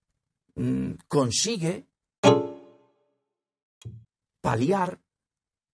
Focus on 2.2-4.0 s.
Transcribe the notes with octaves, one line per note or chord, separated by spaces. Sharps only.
G3 C#4 D4 F4 G#4 A4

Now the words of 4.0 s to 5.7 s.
paliar